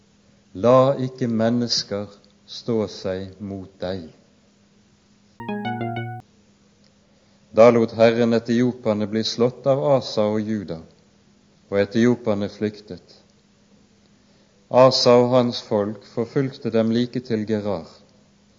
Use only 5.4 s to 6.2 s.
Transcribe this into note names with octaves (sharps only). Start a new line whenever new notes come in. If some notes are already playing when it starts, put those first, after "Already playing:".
Already playing: A#2 A#5
G#3 G#5
A#2 F#5
A#2 F5
A#2 F#5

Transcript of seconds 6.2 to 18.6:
Da lot Herren etioperne bli slått av Asa og Juda, og etioperne flyktet. Asa og hans folk forfulgte dem like til Gerar,